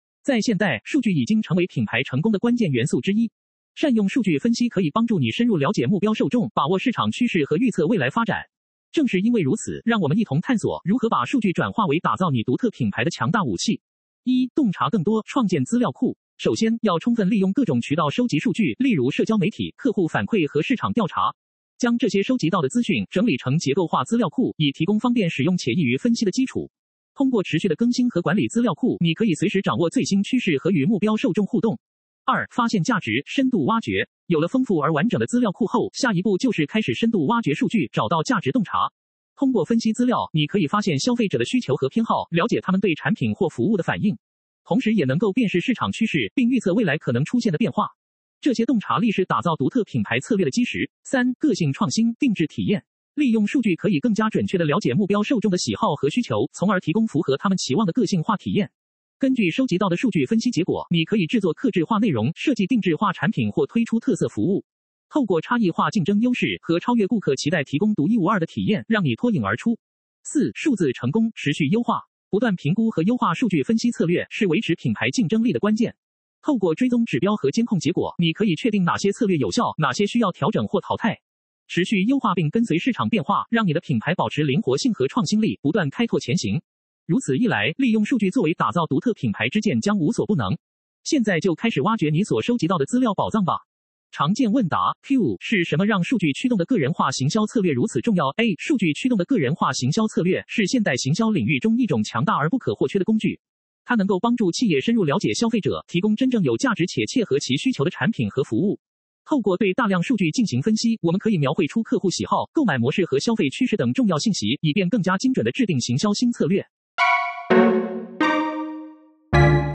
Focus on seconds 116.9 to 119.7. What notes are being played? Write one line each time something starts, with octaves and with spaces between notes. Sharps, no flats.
F5 F#5 B5 C#6 C#7 D7
F#3 A3 A#3 F#4 C5 C#5
D#4 C5 A#5 D6
C#2 D3 F4 D5 G#5 B6